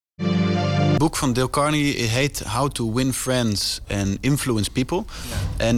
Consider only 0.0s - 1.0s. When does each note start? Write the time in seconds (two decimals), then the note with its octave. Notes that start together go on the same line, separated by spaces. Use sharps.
0.18 G2 D3 F3 D5
0.49 F5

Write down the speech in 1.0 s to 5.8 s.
boek van Dale Carnegie heet How to Win Friends and Influence People. En